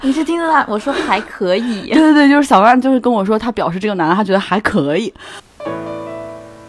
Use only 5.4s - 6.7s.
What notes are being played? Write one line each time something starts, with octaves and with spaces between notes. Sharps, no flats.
D5
A2 E3 B3 C#5
D5
E5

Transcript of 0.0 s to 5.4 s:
你是听到他我说还可以，对对对，就是小万就是跟我说，他表示这个男的他觉得还可以。